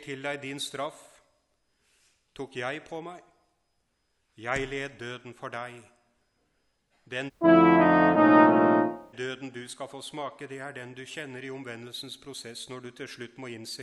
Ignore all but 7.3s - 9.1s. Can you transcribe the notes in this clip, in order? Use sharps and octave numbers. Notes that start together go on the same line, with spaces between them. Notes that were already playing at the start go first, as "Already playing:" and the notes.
F2 D3 F3 A3 E4
D#4
C2 A#2 F3 A3 C#4 D#4
D#4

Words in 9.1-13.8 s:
døden du skal få smake, det er den du kjenner i omvendelsens prosess når du til slutt må innse